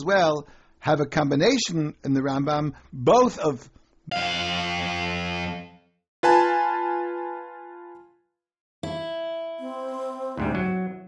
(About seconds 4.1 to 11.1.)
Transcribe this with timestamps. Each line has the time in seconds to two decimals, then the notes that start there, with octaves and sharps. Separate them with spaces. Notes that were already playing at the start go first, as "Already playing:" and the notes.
4.12 F2 F5
6.23 F4 B4 G#5 A5
8.83 E4
9.60 C4
10.37 D2 G#2 G3
10.55 F#3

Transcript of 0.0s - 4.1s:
well, have a combination in the Rambam, both of